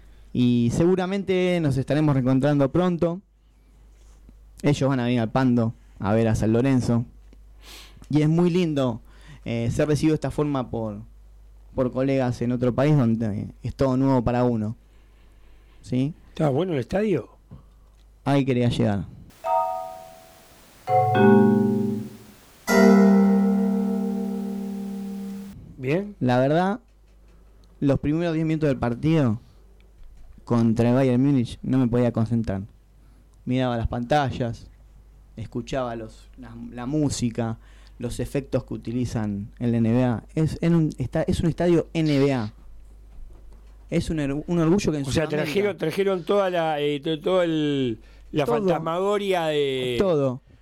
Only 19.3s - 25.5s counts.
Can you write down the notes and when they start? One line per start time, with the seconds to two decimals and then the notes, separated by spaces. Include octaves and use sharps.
19.44 E5 F#5 A#5 D#6
20.87 A2 C3 C5 F#5
21.15 G#3 A#3 C#4 D4 F#4 G4
22.68 C2 A#3 B4 E5 F5 B5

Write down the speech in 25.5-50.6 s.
¿Bien? La verdad, los primeros 10 minutos del partido contra el Bayern Múnich no me podía concentrar. Miraba las pantallas, escuchaba los, la, la música, los efectos que utilizan en la NBA. Es, en un, está, es un estadio NBA. Es un, un orgullo que en O sea, trajeron, trajeron toda la, eh, todo el, la Todo. fantasmagoria de, todo.